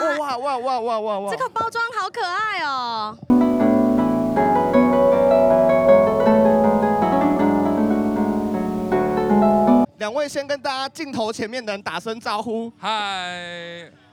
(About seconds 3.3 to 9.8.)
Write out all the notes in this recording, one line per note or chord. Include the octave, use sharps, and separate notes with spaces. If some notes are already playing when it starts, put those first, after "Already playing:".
Already playing: A2 B3 D4 F#4
E4
A2 D4
E3 E4
F#2 G#4
B4
B3 C#5
B4
F#2 D5
E5
E3
C#5
G#2 C#5
A4
B4
A3 A4
G#4
G#2
G#4
F#3 E4
C#4
D4
G#2 D4
E4
A3
F#4
G#2
F#3
D2 F#4
A4
G#3
E5
B3 D5